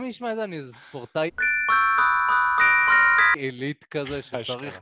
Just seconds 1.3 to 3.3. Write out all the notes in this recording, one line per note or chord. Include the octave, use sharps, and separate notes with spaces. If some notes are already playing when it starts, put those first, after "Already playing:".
F#6 A6 D7
C#6 E6 G6
B5 D#6 F#6
B5 D#6 F#6
D#6 F#6 A#6 D7
C6 F6 A#6
D#6 G#6 B6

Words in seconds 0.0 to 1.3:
מי ישמע, אני איזה ספורטאי